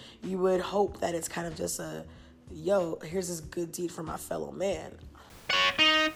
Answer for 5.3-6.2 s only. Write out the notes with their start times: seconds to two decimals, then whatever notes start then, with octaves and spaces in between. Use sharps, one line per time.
5.50 C#4 F#5
5.79 D#4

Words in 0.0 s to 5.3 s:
you would hope that it's kind of just a yo, here's this good deed for my fellow man.